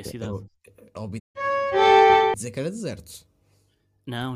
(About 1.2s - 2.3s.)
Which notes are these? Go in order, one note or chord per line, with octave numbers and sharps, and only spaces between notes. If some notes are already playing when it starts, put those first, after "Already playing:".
C#5
G4 A4